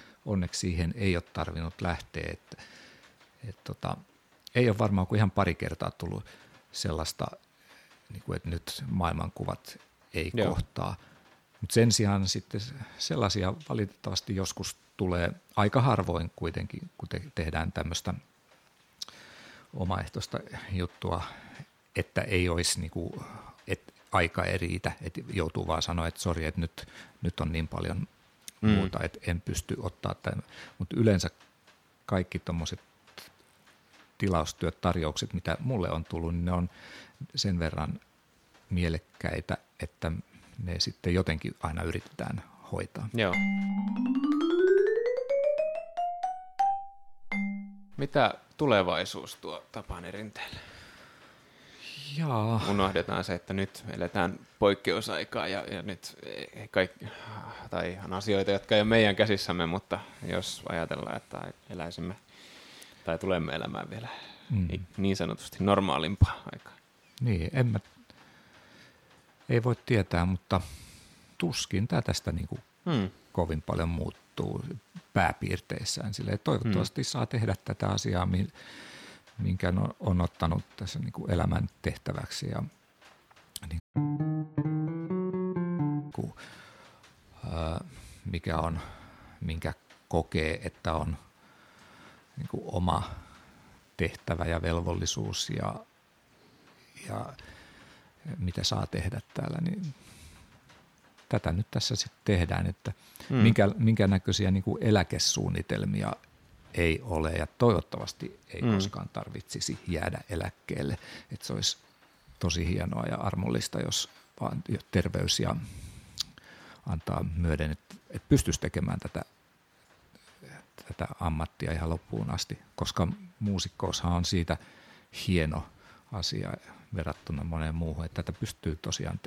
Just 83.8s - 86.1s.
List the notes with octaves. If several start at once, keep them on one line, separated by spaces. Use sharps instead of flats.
D3
D#3
D3
D#3
E3
F#3
F#3
F3
D3